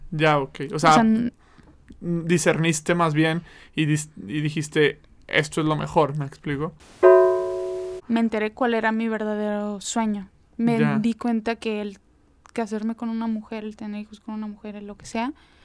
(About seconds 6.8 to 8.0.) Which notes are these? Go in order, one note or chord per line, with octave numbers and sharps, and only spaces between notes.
F#4 A4 C#5 E5 B5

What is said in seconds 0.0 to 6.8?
Ya, ok. O sea, o sea discerniste más bien y, y dijiste, esto es lo mejor, ¿me explico?